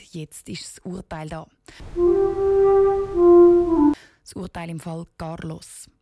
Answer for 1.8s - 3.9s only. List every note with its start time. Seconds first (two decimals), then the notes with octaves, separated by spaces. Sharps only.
1.95 F4
2.06 G4
2.32 G4
3.13 F4
3.66 E4
3.77 D4